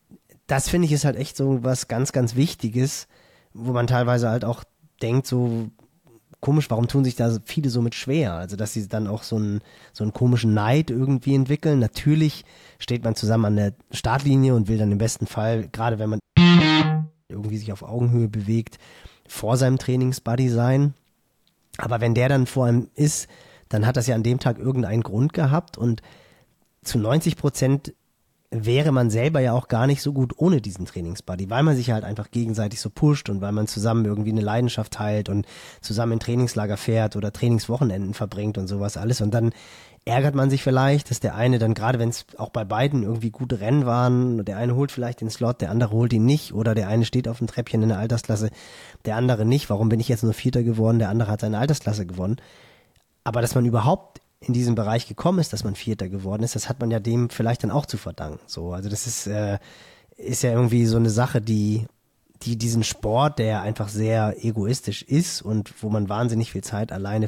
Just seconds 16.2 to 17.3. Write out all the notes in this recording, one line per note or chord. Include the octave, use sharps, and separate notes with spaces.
F3
D#3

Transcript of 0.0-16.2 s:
das finde ich ist halt echt so was ganz, ganz Wichtiges, wo man teilweise halt auch denkt, so komisch, warum tun sich da viele so mit schwer? Also, dass sie dann auch so einen, so einen komischen Neid irgendwie entwickeln. Natürlich steht man zusammen an der Startlinie und will dann im besten Fall, gerade wenn man